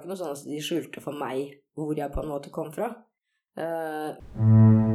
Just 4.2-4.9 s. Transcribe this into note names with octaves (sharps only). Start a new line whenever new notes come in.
A2